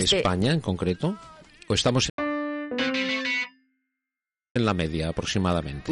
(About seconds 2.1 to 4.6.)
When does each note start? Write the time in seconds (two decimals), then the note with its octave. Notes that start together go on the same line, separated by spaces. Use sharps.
2.18 D4
2.71 B3
2.79 E3 C4
2.95 G3
3.09 A3
3.26 B3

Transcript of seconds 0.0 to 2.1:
este- España en concreto? ¿O estamos